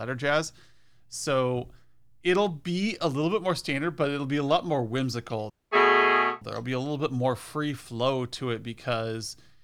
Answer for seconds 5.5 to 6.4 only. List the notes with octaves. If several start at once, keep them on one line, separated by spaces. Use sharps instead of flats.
B2 A3 G#4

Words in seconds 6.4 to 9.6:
There'll be a little bit more free flow to it because